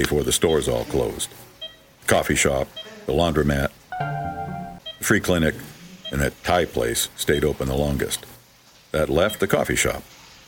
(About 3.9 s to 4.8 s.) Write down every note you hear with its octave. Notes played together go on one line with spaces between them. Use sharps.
F#5
D3 F5 G5
F2
F#3